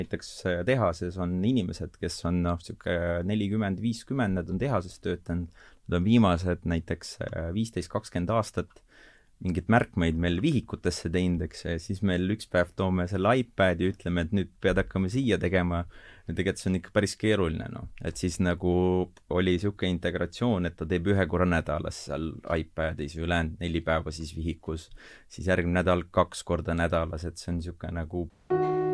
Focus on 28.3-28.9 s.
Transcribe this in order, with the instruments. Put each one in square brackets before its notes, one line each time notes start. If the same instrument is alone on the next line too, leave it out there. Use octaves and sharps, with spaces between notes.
[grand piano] D#3 F#4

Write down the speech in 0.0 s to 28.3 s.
näiteks tehases on inimesed, kes on noh, niisugune nelikümmend, viiskümmend, nad on tehases töötanud, nad on viimased näiteks äh, viisteist, kakskümmend aastat mingeid märkmeid meil vihikutesse teinud, eks, ja siis meil üks päev toome selle iPadi ja ütleme, et nüüd pead hakkama siia tegema, ja tegelikult see on ikka päris keeruline, noh. et siis nagu oli niisugune integratsioon, et ta teeb ühe korra nädalas seal iPadis ja ülejäänud neli päeva siis vihikus, siis järgmine nädal kaks korda nädalas, et see on niisugune nagu